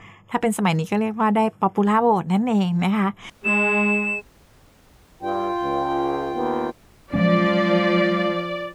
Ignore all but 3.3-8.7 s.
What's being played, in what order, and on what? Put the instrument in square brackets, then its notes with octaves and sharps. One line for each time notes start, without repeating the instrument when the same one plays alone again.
[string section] G#3 [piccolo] E7
[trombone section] G2 [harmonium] F4 G5
[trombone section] C#2
D#2 B3
[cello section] F3 [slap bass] F#3 G#3 C#4 [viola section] D5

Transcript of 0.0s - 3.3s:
ถ้าเป็นสมัยนี้ก็เรียกว่าได้ popular vote นั่นเองนะคะ